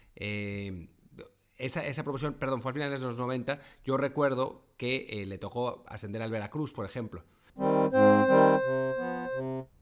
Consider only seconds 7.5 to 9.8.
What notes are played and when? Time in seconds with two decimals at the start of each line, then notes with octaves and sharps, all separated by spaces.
7.58 D#3 G3 C4
7.93 G#2 C4 C5
8.28 D#3 G3 C4
8.63 C3
8.97 F3 B3
9.32 C3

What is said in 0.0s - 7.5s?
Eh, esa, esa promoción, perdón, fue a finales de los 90. Yo recuerdo que eh, le tocó ascender al Veracruz, por ejemplo.